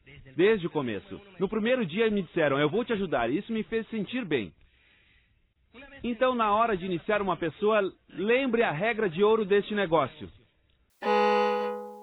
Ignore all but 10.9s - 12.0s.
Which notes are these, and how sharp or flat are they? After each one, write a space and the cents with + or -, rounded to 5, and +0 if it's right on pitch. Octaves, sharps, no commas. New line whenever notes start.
G#3 +10 B4 +0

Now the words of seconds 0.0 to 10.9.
Desde o começo. No primeiro dia me disseram, eu vou te ajudar. Isso me fez sentir bem. Então, na hora de iniciar uma pessoa, lembre a regra de ouro deste negócio.